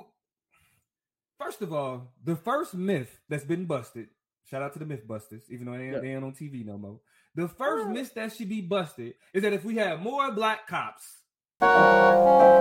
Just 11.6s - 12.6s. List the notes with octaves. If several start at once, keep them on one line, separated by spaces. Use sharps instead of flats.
F#4 A#4 C#5 F#5
F3 G3 F5
C#4
C5 E5 G5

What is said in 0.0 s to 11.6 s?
W- First of all, the first myth that's been busted. Shout out to the Mythbusters, even though they ain't, Yeah. they ain't on TV no more. The first Yeah. myth that should be busted is that if we had more black cops,